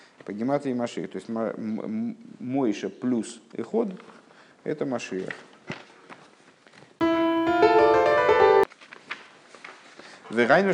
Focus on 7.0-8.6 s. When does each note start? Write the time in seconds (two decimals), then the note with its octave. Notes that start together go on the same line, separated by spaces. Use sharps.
7.01 E4
7.47 F4
7.62 A4
7.79 D5
7.94 C5
8.06 D5
8.17 B4
8.29 A4
8.40 G4